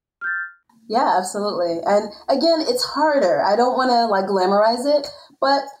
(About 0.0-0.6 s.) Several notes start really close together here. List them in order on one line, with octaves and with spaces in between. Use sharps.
F6 G6 A6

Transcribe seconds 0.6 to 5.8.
Yeah, absolutely. And again, it's harder. I don't want to like glamorize it, but